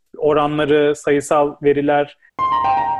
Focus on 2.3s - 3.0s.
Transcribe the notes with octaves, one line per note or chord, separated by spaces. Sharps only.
C6
A#5
G5
A#5